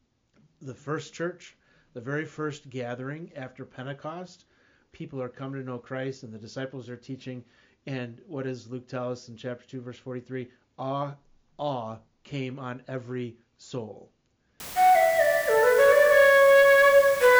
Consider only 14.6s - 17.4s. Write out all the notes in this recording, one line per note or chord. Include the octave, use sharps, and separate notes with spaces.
F#5
F#5
E5
D5
A4
B4
C#5
D5
D5
C#5
B4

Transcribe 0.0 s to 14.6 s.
The first church, the very first gathering after Pentecost, people are coming to know Christ, and the disciples are teaching. And what does Luke tell us in chapter 2, verse 43? Awe, awe came on every soul.